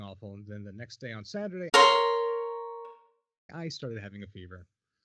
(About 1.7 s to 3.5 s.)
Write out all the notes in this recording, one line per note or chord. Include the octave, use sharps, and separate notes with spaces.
A#4 C#5 C6